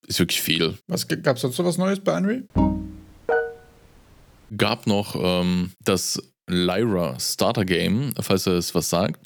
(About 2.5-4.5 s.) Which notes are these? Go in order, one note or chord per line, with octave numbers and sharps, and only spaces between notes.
G#1 F2 G3 C#4 D#4
A#4 D#5 F#5 F#6